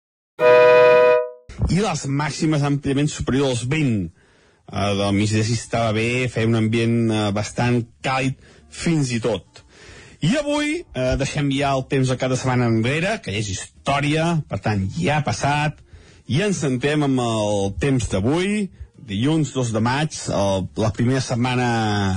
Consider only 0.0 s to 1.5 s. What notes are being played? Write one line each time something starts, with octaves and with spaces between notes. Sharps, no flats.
B4 D#5